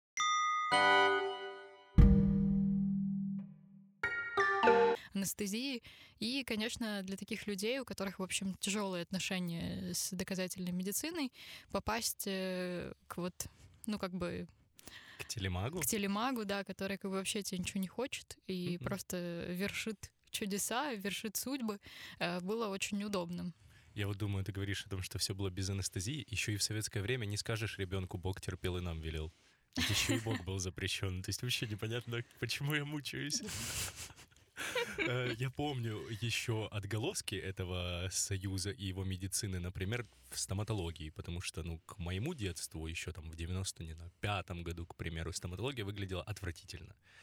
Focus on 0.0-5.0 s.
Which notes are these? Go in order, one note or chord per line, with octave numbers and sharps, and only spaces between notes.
D#6 B6 C7
G2 F#5 B5 F#6 G7
D#3 G3
F6 A#6 C#7
G4 D6 A6
D#2 G3 A#4 A5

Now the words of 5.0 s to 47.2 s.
анестезии. И, конечно, для таких людей, у которых, в общем, тяжелые отношения с доказательной медициной, попасть э, к вот, ну, как бы К телемагу? к телемагу, да, который как бы вообще тебе ничего не хочет и Мгм. просто вершит чудеса, вершит судьбы, э, было очень удобным. Я вот думаю, ты говоришь о том, что все было без анестезии. Еще и в советское время не скажешь ребенку, Бог терпел и нам велел. Ведь еще и Бог был запрещен. То есть вообще непонятно, почему я мучаюсь. Э, Я помню еще отголоски этого союза и его медицины, например, в стоматологии, потому что, ну, к моему детству еще там в 95 году, к примеру, стоматология выглядела отвратительно.